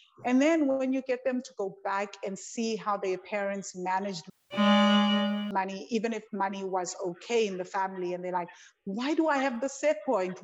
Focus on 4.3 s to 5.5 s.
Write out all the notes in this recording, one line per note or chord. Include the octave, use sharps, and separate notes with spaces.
G#3 D5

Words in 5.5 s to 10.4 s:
money, even if money was okay in the family, and they're like, why do I have the set point?